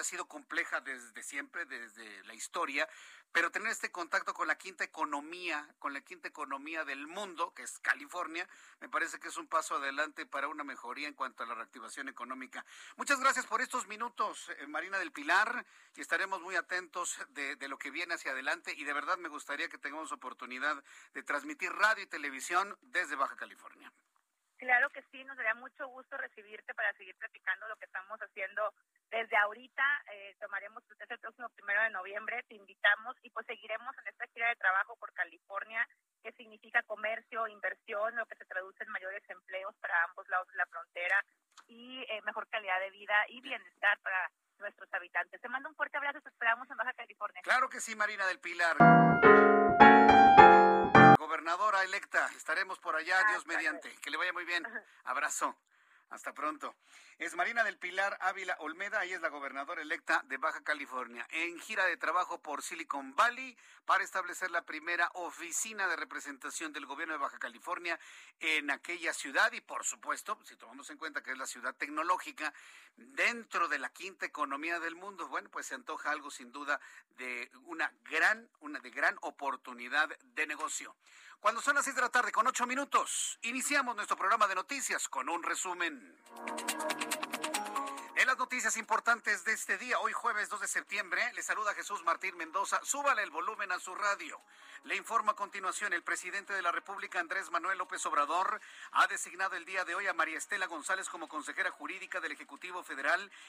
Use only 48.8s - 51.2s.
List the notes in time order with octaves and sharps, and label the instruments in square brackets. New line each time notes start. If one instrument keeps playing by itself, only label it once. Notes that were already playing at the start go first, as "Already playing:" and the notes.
Already playing: [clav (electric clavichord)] E3 G3 A#3 C#4 [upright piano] F5
[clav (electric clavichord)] G#3 C#4 F#4 A4
[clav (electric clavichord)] A3 C#4 F#4 A#4 C#5 [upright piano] G#5
[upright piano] G5
[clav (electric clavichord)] G3 C4 F4 A4 [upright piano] G#5
[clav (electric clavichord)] C3 F3 A3 D4 [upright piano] G5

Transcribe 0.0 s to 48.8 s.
sido compleja desde siempre, desde la historia, pero tener este contacto con la quinta economía, con la quinta economía del mundo, que es California, me parece que es un paso adelante para una mejoría en cuanto a la reactivación económica. Muchas gracias por estos minutos, eh, Marina del Pilar, y estaremos muy atentos de, de lo que viene hacia adelante y de verdad me gustaría que tengamos oportunidad de transmitir radio y televisión desde Baja California. Claro que sí, nos daría mucho gusto recibirte para seguir platicando lo que estamos haciendo desde ahorita. Eh, tomaremos el próximo primero de noviembre, te invitamos y pues seguiremos en esta gira de trabajo por California, que significa comercio, inversión, lo que se traduce en mayores empleos para ambos lados de la frontera y eh, mejor calidad de vida y bienestar para nuestros habitantes. Te mando un fuerte abrazo, te esperamos en Baja California. Claro que sí, Marina del Pilar,